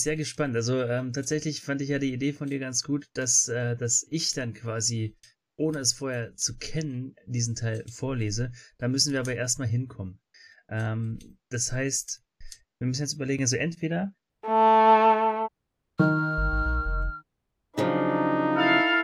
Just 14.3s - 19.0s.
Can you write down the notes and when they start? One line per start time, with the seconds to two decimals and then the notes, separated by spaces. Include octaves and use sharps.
14.47 A3
15.99 D#3 F6
16.37 G1
16.52 G#1
16.65 A#1
16.85 F1
17.78 C#3 F3 F#3 D4 D#4
18.56 E4 A4 F5